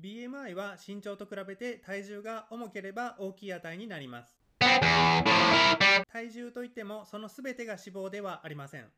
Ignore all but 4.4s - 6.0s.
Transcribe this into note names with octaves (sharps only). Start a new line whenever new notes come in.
B3 C4
E2
A2 F3
E4 A#4
G3